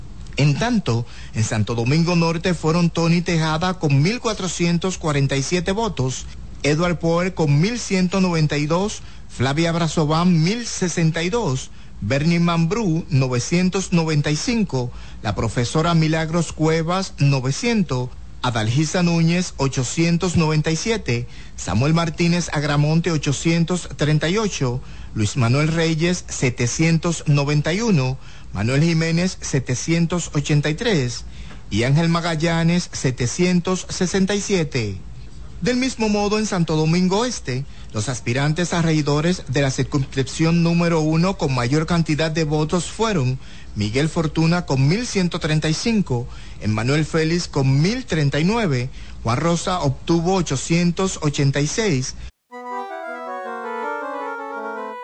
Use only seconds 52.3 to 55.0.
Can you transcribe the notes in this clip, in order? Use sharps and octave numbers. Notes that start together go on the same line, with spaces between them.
B3 B5
B5
G4
G5
E4 F#5
F5
B3
E5
F#4 C#5
A#3 C5
A4 B4
D4 A#4
C#4 C5
B4
A4
A#4
C#4 A4
A#4
A3
A#4
C4 B4